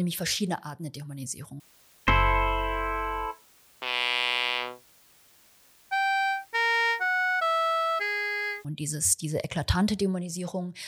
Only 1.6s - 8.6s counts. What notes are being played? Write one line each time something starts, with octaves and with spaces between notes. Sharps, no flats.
F#1 E4 A4 C5
B2
G5
A#4
F#5
E5
G#4